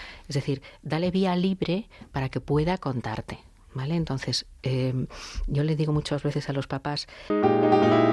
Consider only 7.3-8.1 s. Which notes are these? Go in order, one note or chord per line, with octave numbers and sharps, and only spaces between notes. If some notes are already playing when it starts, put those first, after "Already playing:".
Already playing: G#3 D#4
A#2 G4
G#3 D#4
G4
A#2 D#4
E4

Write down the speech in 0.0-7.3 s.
Es decir, dale vía libre para que pueda contarte. ¿Vale? Entonces, em, yo le digo muchas veces a los papás,